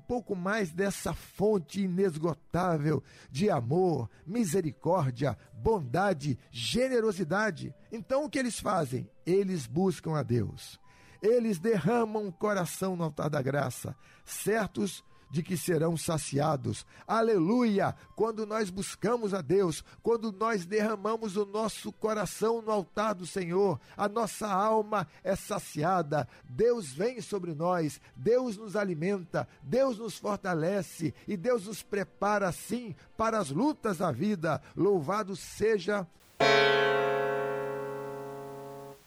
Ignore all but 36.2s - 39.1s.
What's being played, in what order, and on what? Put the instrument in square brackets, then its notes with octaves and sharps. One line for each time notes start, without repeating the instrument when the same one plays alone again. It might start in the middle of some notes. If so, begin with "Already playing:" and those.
[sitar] C#3 A3 C4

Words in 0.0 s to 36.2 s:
pouco mais dessa fonte inesgotável de amor, misericórdia, bondade, generosidade. Então o que eles fazem? Eles buscam a Deus. Eles derramam o coração no altar da graça, certos de que serão saciados. Aleluia! Quando nós buscamos a Deus, quando nós derramamos o nosso coração no altar do Senhor, a nossa alma é saciada. Deus vem sobre nós, Deus nos alimenta, Deus nos fortalece e Deus nos prepara assim para as lutas da vida. Louvado seja